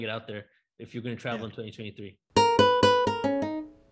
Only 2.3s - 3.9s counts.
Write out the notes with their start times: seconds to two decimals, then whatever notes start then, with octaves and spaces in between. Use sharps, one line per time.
2.36 A#4
2.59 B4
2.83 B4
3.07 A#4
3.24 C#4
3.42 D#4